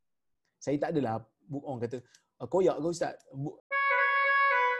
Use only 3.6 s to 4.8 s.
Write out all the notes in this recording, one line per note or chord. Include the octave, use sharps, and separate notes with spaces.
C#5
B4
C#5
C#5
B4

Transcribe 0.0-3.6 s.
Saya tak adalah orang kata ah, koyak ke ustaz?